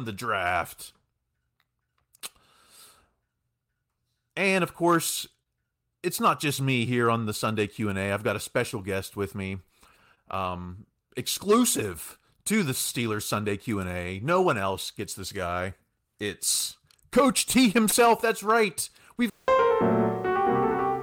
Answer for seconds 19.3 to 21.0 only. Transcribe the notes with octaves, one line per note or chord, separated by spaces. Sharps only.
C5
A#4
A4
A#2 F#3 A3
F#4
G4
C3 G3 A#3 F#4
G4
A4
F#4
G4